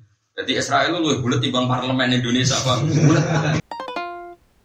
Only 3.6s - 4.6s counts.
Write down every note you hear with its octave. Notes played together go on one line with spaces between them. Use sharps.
A#5
C5
B4
F4